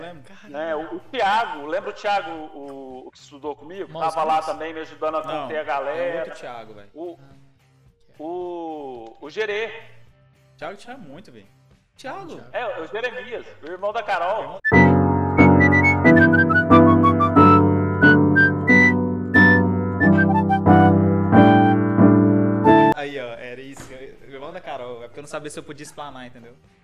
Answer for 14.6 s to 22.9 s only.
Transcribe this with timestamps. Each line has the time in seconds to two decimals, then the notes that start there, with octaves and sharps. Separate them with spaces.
14.65 A6
14.72 F#2 C#3 F#3 B3 D4 B6
15.38 F#2 C#3 F#3 B3 D4 C#7
15.60 B6
15.72 B6
15.83 C#7
16.04 G2 E3 B3 E4 B6
16.16 A6
16.20 G6
16.33 F#6
16.37 G6
16.50 E6
16.54 F#6
16.70 G2 E3 B3 E4 D6
16.86 C#6
17.03 C#6
17.20 D6
17.36 G2 D3 F#3 A3 E6
18.02 G2 D3 F#3 A3 F#6
18.36 G6
18.68 G2 F#3 B3 B6
19.34 G2 F#3 B3 A6
20.00 G2 E3 G3 A6
20.18 G6
20.29 G5
20.34 A5
20.49 G5
20.66 G2 E3 G3 F#5
21.32 A2 G3 D4 G5
21.98 A2 G3 D4
22.64 D3 A3 E4 A5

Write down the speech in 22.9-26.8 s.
Aí, ó, era isso. o Irmão da Carol. É porque eu não sabia se eu podia explanar, entendeu?